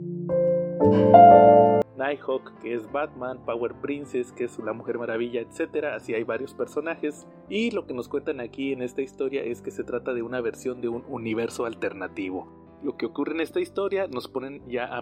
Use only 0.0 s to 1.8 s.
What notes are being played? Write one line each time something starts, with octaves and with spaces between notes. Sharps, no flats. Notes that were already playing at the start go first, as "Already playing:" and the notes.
Already playing: D3 F3
C5
A2 G3 D4 A4
C5
C5 F5
A4 D5